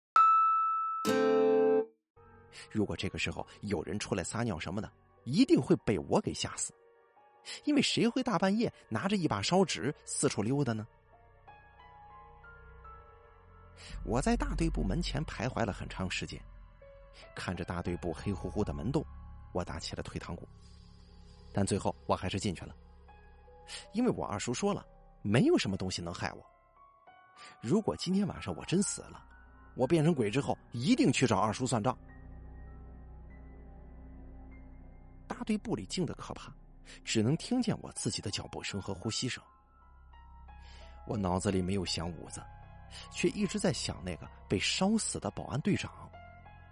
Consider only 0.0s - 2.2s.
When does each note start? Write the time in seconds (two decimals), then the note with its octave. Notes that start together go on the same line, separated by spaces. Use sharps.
0.16 E6
1.05 D3 A3 C4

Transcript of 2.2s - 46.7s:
如果这个时候有人出来撒尿什么的，一定会被我给吓死。因为谁会大半夜拿着一把烧纸四处溜达呢？我在大队部门前徘徊了很长时间，看着大队部黑乎乎的门洞，我打起了退堂鼓。但最后我还是进去了，因为我二叔说了，没有什么东西能害我。如果今天晚上我真死了，我变成鬼之后一定去找二叔算账。大队部里静的可怕，只能听见我自己的脚步声和呼吸声。我脑子里没有想五子，却一直在想那个被烧死的保安队长。